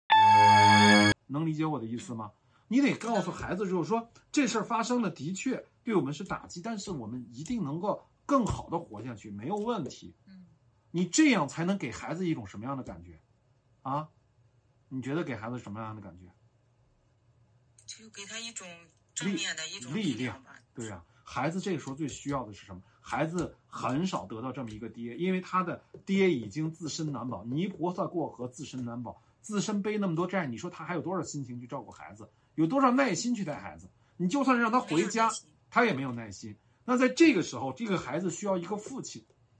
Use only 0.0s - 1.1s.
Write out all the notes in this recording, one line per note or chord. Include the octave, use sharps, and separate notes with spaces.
G#2 A5 G#6 C#7